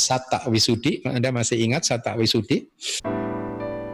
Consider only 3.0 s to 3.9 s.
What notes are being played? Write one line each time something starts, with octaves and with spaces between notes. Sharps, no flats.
A2 G3 B3 D4 E5
D5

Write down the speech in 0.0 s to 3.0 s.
sata wisudi. Anda masih ingat sata wisudi?